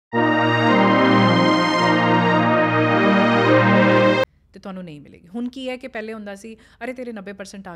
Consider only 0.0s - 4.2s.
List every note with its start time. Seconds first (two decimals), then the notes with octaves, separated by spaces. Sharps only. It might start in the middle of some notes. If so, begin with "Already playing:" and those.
0.12 A#2 A#3 D#4 A#5
0.66 A#2 G3 C4 D#4 C6
1.23 F3 D#4
1.77 A#2 F3 A#3 D#4 A#5
2.32 A#2 A#3 D#4 D#5
2.88 A#2 G3 A#3 D#4
3.42 A#2 G3 D#4 C5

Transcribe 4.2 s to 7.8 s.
ਤੇ ਤੁਹਾਨੂੰ ਨਹੀਂ ਮਿਲੇਗੀ। ਹੁਣ ਕੀ ਹੈ ਕਿ ਪਹਿਲੇ ਹੁੰਦਾ ਸੀ ਅਰੇ ਤੇਰੇ 90% ਆ